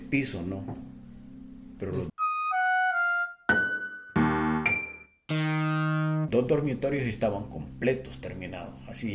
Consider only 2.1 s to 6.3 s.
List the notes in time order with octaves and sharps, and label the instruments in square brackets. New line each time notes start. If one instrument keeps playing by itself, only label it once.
[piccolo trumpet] D#6
F#5
F5
[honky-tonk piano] F#6
D#2
D7
[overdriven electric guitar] D#3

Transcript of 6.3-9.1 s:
dos dormitorios estaban completos, terminados. Así